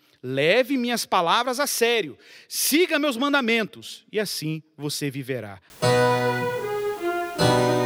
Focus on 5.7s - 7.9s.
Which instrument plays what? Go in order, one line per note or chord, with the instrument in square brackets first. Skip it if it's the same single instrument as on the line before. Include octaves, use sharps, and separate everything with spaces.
[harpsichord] B2 B3 D#4 [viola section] B4
[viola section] G#4
F4
[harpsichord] B2 G3 B3 D4 [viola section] D#4